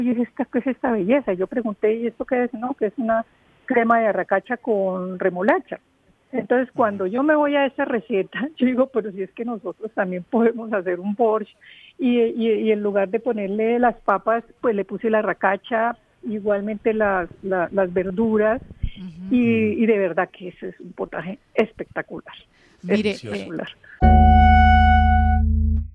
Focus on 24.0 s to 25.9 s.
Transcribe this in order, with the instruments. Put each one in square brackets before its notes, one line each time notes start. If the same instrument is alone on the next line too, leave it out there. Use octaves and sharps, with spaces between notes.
[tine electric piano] G1 D#2 A3 [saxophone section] F#5